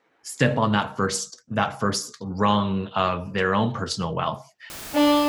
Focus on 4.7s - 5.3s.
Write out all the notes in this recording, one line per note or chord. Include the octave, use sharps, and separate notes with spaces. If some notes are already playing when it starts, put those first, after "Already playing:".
D4